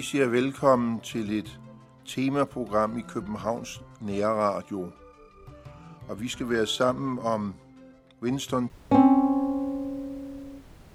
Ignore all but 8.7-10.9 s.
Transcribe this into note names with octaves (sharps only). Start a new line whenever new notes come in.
C4 C#4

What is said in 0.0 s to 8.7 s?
siger velkommen til et temaprogram i Københavns Nærradio. Og vi skal være sammen om Winston